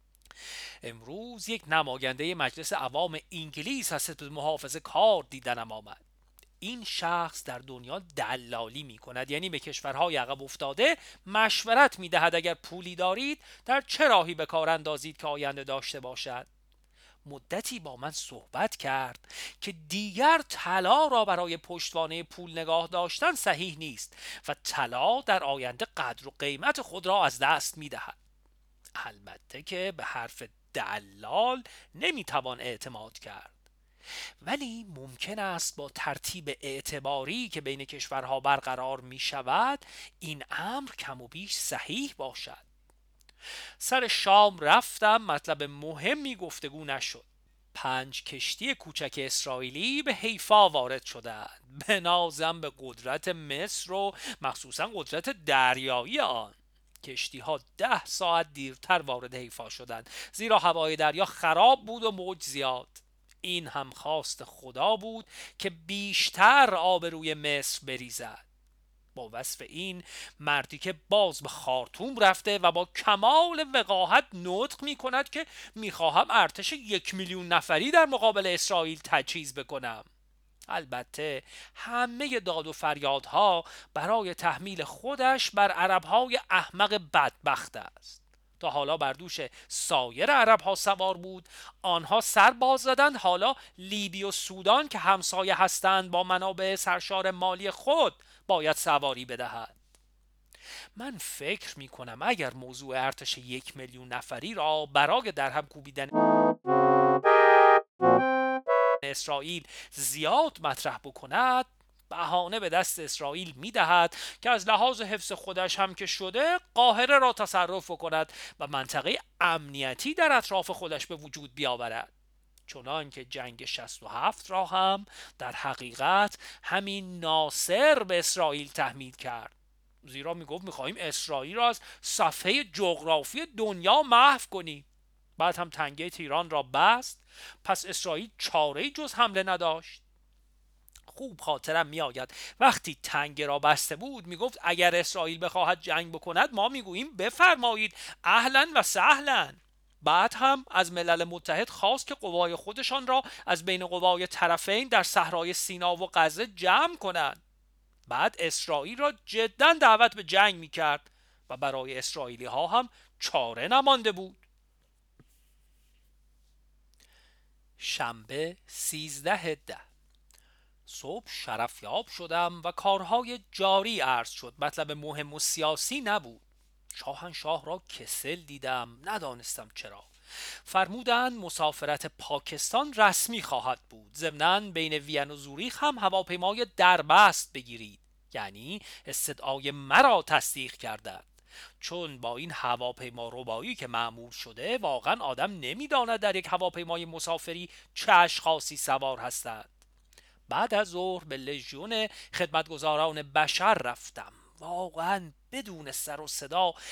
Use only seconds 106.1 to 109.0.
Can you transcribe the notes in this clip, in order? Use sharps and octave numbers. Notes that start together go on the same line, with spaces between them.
E3 A3 B3 D#4
C#3 C4 F#4
G4 G#4 A#4 D#5 G5 G#5
A#2 F3 C4 F#4
C4 G5
B4 C#5 E5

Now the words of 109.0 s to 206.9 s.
اسرائیل زیاد مطرح بکند بهانه به دست اسرائیل می دهد که از لحاظ حفظ خودش هم که شده قاهره را تصرف کند و منطقه امنیتی در اطراف خودش به وجود بیاورد. چنان که جنگ 67 را هم در حقیقت همین ناصر به اسرائیل تحمیل کرد. زیرا می گفت می خواهیم اسرائیل را از صفحه جغرافی دنیا محو کنیم. بعد هم تنگه تیران را بست. پس اسرائیل چاره جز حمله نداشت. خوب خاطرم میآید. وقتی تنگ را بسته بود می‌گفت اگر اسرائیل بخواهد جنگ بکند ما می‌گوییم بفرمایید. اهلا و سهلا. بعد هم از ملل متحد خواست که قوای خودشان را از بین قوای طرفین در صحرای سینا و غزه جمع کنند. بعد اسرائیل را جدا دعوت به جنگ می‌کرد و برای اسرائیلی ها هم چاره نمانده بود. شنبه سیزده ده. صبح شرفیاب شدم و کارهای جاری عرض شد. مطلب مهم و سیاسی نبود. شاهنشاه را کسل دیدم ندانستم چرا. فرمودند مسافرت پاکستان رسمی خواهد بود. ضمنا بین وین و زوریخ هم هواپیمای دربست بگیرید. یعنی استدعای مرا تصدیق کردند. چون با این هواپیما ربایی که معمول شده واقعا آدم نمی‌داند در یک هواپیمای مسافری چه اشخاصی سوار هستند. بعد از ظهر به لژیون خدمتگزاران بشر رفتم. واقعا بدون سر و صدا